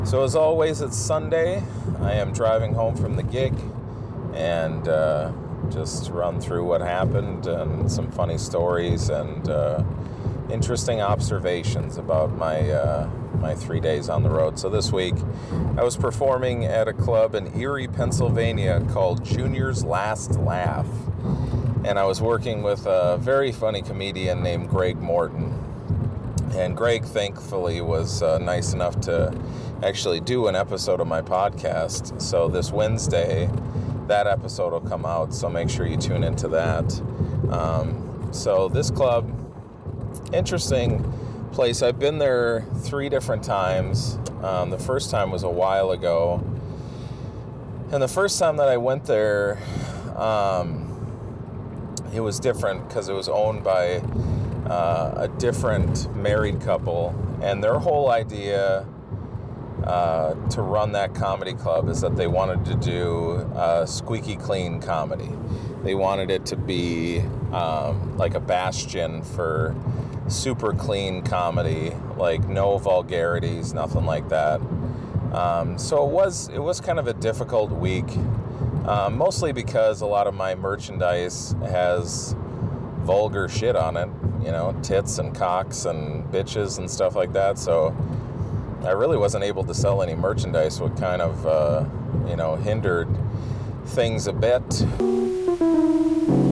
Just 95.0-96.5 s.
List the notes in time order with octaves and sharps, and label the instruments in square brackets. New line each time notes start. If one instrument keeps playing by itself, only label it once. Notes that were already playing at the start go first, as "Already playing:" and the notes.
Already playing: [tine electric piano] A#3 G4 [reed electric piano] F#4
[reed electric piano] F4
E4
D#4
[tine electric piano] C#3 F#3 B3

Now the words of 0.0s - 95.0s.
So, as always, it's Sunday. I am driving home from the gig and uh, just run through what happened and some funny stories and uh, interesting observations about my uh, my three days on the road. So this week, I was performing at a club in Erie, Pennsylvania called Junior's Last Laugh and I was working with a very funny comedian named Greg Morton. And Greg, thankfully, was uh, nice enough to actually do an episode of my podcast. So this Wednesday, that episode will come out. So make sure you tune into that. Um, so this club, interesting place. I've been there three different times. Um, the first time was a while ago. And the first time that I went there, um, it was different because it was owned by uh, a different married couple, and their whole idea uh, to run that comedy club is that they wanted to do a squeaky clean comedy. They wanted it to be um, like a bastion for super clean comedy, like no vulgarities, nothing like that. Um, so it was it was kind of a difficult week. Um, mostly because a lot of my merchandise has vulgar shit on it, you know, tits and cocks and bitches and stuff like that. So I really wasn't able to sell any merchandise, what kind of, uh, you know, hindered things a bit.